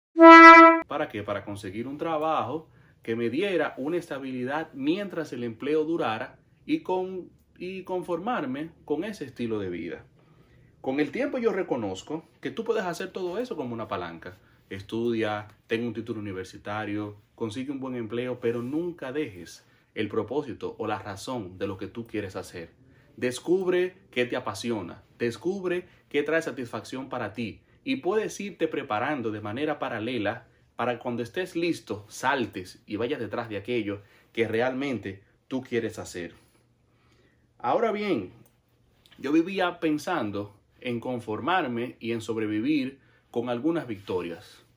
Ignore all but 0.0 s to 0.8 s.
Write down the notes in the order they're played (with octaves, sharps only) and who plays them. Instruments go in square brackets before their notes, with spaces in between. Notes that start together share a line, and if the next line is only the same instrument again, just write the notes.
[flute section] E4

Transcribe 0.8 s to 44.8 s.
¿Para qué? Para conseguir un trabajo que me diera una estabilidad mientras el empleo durara y, con, y conformarme con ese estilo de vida. Con el tiempo yo reconozco que tú puedes hacer todo eso como una palanca. Estudia, ten un título universitario, consigue un buen empleo, pero nunca dejes el propósito o la razón de lo que tú quieres hacer. Descubre qué te apasiona, descubre qué trae satisfacción para ti y puedes irte preparando de manera paralela para cuando estés listo saltes y vayas detrás de aquello que realmente tú quieres hacer. Ahora bien, yo vivía pensando en conformarme y en sobrevivir con algunas victorias.